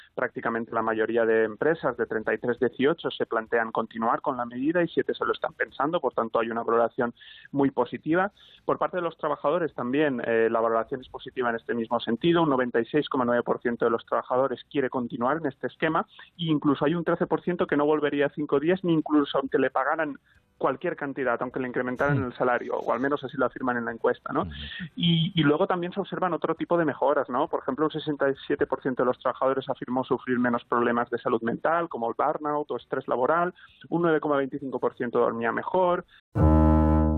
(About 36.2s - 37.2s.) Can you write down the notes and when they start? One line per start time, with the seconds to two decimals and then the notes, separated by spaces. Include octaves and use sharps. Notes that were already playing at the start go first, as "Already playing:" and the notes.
36.36 D#2